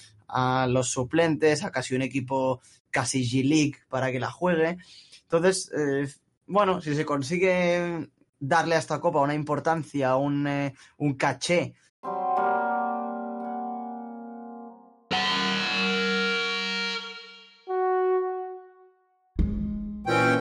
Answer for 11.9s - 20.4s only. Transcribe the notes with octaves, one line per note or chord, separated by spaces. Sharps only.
F#3 G3 C4 C6
G3 A#3 F#5 A5
F#5 G#5
A#4 F#5
F#4
G#3
A#2 E3 C4 C#4 G5